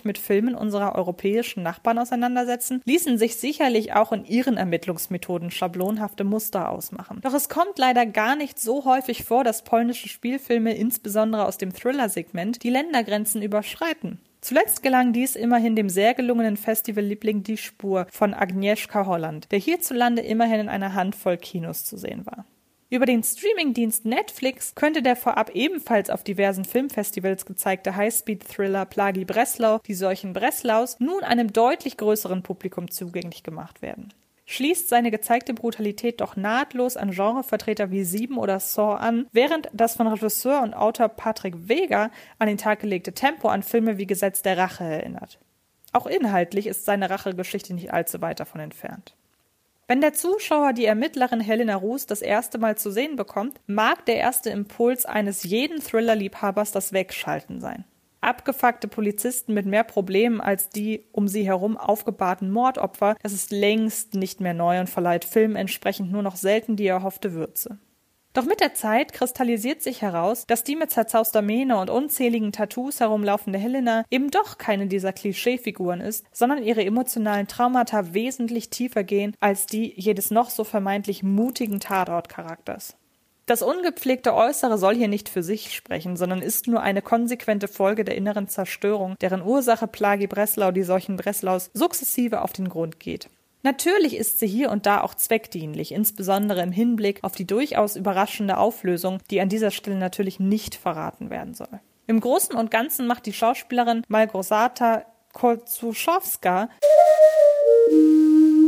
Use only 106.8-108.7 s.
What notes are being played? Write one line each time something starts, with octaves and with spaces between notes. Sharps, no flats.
D5
D#5
F5
D#5
D#5
D5
A#4
D#4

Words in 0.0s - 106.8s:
mit Filmen unserer europäischen Nachbarn auseinandersetzen, ließen sich sicherlich auch in ihren Ermittlungsmethoden schablonhafte Muster ausmachen. Doch es kommt leider gar nicht so häufig vor, dass polnische Spielfilme insbesondere aus dem Thriller-Segment die Ländergrenzen überschreiten. Zuletzt gelang dies immerhin dem sehr gelungenen Festivalliebling Die Spur von Agnieszka Holland, der hierzulande immerhin in einer Handvoll Kinos zu sehen war. Über den Streamingdienst Netflix könnte der vorab ebenfalls auf diversen Filmfestivals gezeigte Highspeed-Thriller Plagi Breslau, die Seuchen Breslaus, nun einem deutlich größeren Publikum zugänglich gemacht werden schließt seine gezeigte Brutalität doch nahtlos an Genrevertreter wie Sieben oder Saw an, während das von Regisseur und Autor Patrick Weger an den Tag gelegte Tempo an Filme wie Gesetz der Rache erinnert. Auch inhaltlich ist seine Rachegeschichte nicht allzu weit davon entfernt. Wenn der Zuschauer die Ermittlerin Helena Ruß das erste Mal zu sehen bekommt, mag der erste Impuls eines jeden Thriller-Liebhabers das Wegschalten sein abgefuckte Polizisten mit mehr Problemen als die um sie herum aufgebahrten Mordopfer, das ist längst nicht mehr neu und verleiht Filmen entsprechend nur noch selten die erhoffte Würze. Doch mit der Zeit kristallisiert sich heraus, dass die mit zerzauster Mähne und unzähligen Tattoos herumlaufende Helena eben doch keine dieser Klischeefiguren ist, sondern ihre emotionalen Traumata wesentlich tiefer gehen als die jedes noch so vermeintlich mutigen Tatortcharakters. Das ungepflegte Äußere soll hier nicht für sich sprechen, sondern ist nur eine konsequente Folge der inneren Zerstörung, deren Ursache Plagi Breslau die Seuchen Breslaus sukzessive auf den Grund geht. Natürlich ist sie hier und da auch zweckdienlich, insbesondere im Hinblick auf die durchaus überraschende Auflösung, die an dieser Stelle natürlich nicht verraten werden soll. Im Großen und Ganzen macht die Schauspielerin Malgorzata Kolzuschowska,